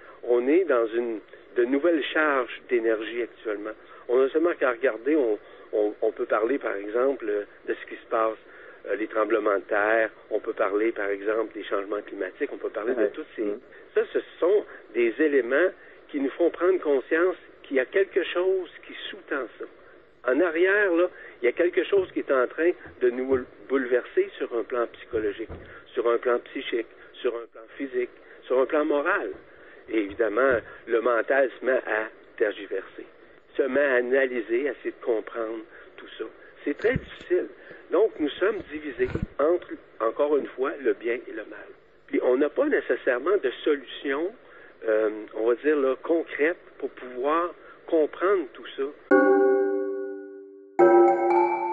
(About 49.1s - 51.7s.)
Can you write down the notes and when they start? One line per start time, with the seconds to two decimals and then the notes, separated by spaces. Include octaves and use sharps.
49.11 D4 G4 C5
50.79 F4 A#4 C#5 G5
51.08 G5
51.30 G#5
51.36 A5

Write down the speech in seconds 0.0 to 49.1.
On est dans une de nouvelles charges d'énergie actuellement. On a seulement qu'à regarder, on, on- on peut parler par exemple euh, de ce qui se passe, euh, les tremblements de terre, on peut parler par exemple des changements climatiques, on peut parler de toutes ces, Mhm. Ça, ce sont des éléments qui nous font prendre conscience qu'il y a quelque chose qui sous-tend ça. En arrière, là, il y a quelque chose qui est en train de nous bouleverser sur un plan psychologique, sur un plan psychique, sur un plan physique, sur un plan moral. Et évidemment, le mental se met à tergiverser, se met à analyser, à essayer de comprendre tout ça. C'est très difficile. Donc, nous sommes divisés entre, encore une fois, le bien et le mal. Puis, on n'a pas nécessairement de solution, euh, on va dire, là, concrète pour pouvoir comprendre tout ça.